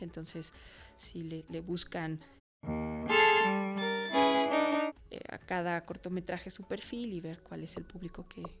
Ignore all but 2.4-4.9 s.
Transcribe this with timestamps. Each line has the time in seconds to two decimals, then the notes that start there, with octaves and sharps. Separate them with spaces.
2.64 D#2
3.09 G#4 A4 A5 C6 F6
3.43 G3
3.79 A#4 A6
4.11 C#4 E4 G#4 B4
4.48 D4 D#4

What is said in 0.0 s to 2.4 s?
Entonces, si le, buscan